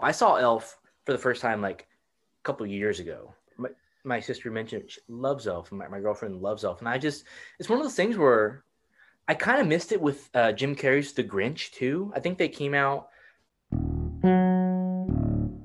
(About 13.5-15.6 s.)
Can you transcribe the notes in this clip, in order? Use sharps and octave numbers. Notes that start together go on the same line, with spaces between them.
D#1
F#3
D1